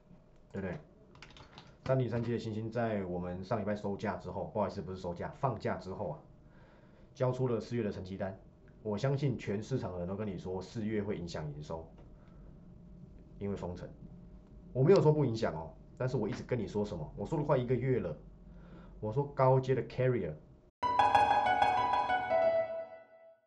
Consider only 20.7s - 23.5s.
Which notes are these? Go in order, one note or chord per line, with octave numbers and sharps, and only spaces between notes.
B5
G#5
G#5
G#5
F#5
G#5
B5
G#5
F#5
E5
E5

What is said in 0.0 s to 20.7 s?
对不对？三零三七的星星在我们上礼拜收假之后，不好意思不是收假，放假之后啊，交出了四月的成绩单。我相信全市场的人都跟你说，四月会影响营收。因为封城，我没有说不影响哦，但是我一直跟你说什么？我说了快一个月了，我说高阶的 carrier